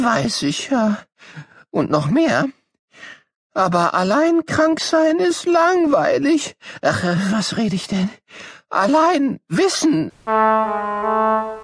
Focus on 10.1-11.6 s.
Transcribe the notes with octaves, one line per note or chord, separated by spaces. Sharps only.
A3
G#3
A3